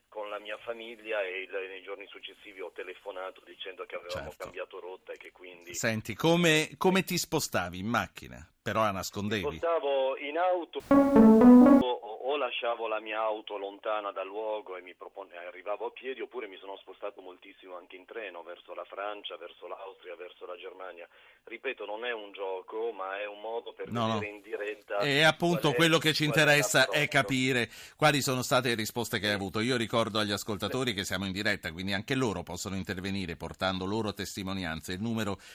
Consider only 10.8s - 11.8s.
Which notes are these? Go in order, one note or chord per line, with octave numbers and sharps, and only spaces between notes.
C#4
A3
B3
D4
C#4